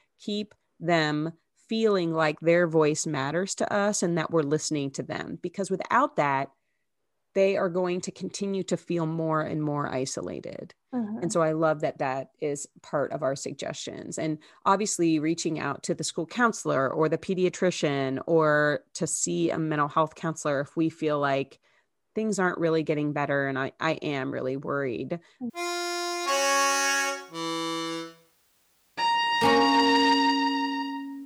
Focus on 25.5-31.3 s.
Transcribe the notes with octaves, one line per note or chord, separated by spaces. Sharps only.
F4
C#4 F#4 C#5
E3
A#5
A#3 C#4 F#4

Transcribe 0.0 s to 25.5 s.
keep them feeling like their voice matters to us and that we're listening to them. Because without that they are going to continue to feel more and more isolated. Uh-huh. And so I love that that is part of our suggestions. And obviously, reaching out to the school counselor or the pediatrician or to see a mental health counselor if we feel like things aren't really getting better. And I, I am really worried uh-huh.